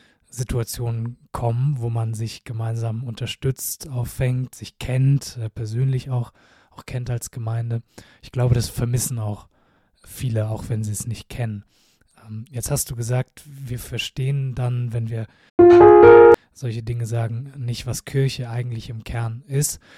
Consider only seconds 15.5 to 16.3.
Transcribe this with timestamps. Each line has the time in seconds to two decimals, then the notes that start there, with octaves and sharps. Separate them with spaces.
15.59 F4
15.80 G#4
16.03 A#4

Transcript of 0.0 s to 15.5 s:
Situationen kommen, wo man sich gemeinsam unterstützt, auffängt, sich kennt, äh, persönlich auch, auch kennt als Gemeinde. Ich glaube, das vermissen auch viele, auch wenn sie es nicht kennen. Ähm, jetzt hast du gesagt, wir verstehen dann, wenn wir